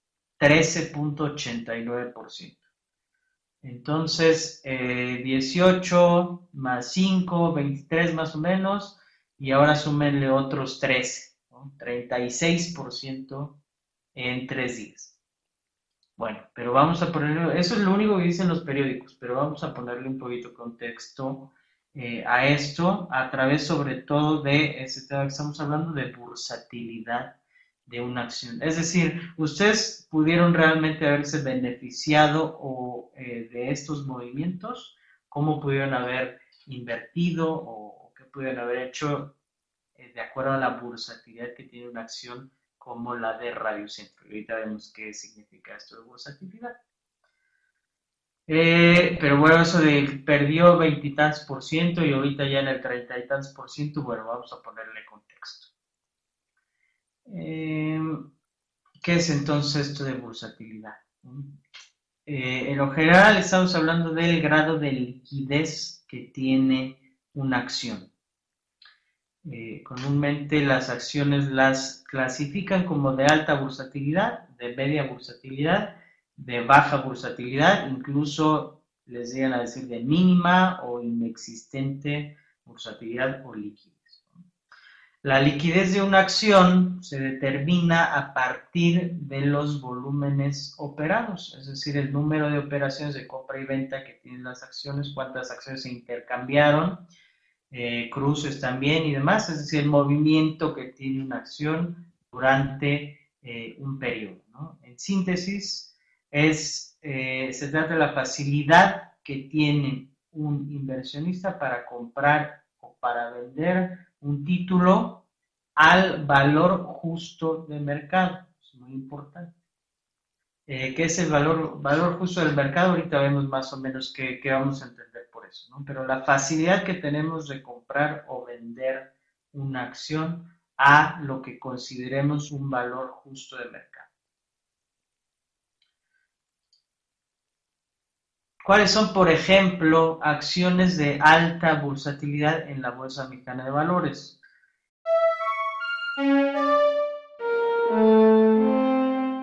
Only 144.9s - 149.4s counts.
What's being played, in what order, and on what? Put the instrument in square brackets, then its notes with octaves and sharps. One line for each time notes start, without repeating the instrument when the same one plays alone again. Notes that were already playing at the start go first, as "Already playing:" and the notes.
[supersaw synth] E5
C#6
F6
C#4
D5
[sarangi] A#4
A3
C4